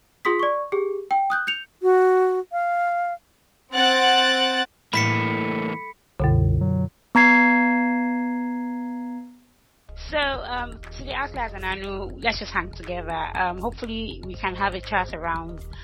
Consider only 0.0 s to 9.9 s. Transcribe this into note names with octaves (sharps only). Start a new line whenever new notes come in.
F4 G#4 C6 D#6 B6
D5 C#6
G4 G#4
G5
D#6 F#6 G6
G6 C#7 F7
F#4
F5
C4 F#5 F#6 A6 D7
A2 E3 A#3 B5 B6 C#7
C2 F#2 B2 D3
F#3
B3 A#5 G#6 C7